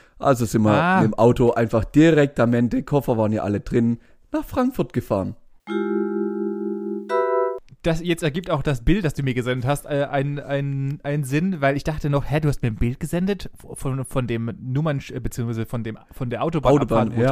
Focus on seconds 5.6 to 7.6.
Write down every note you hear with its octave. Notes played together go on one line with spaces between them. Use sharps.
G#3 E4 F4 G4
F#4 G4 B4 E5 B5 E6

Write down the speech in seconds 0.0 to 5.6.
also sind wir Ah. mit dem Auto einfach direktamente, Koffer waren ja alle drin, nach Frankfurt gefahren.